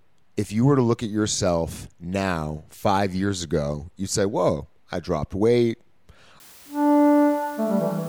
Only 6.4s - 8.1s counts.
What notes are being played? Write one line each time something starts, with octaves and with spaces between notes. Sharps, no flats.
D4
A3
G3
E3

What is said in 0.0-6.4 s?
if you were to look at yourself now, five years ago, you'd say, "Whoa, I dropped weight.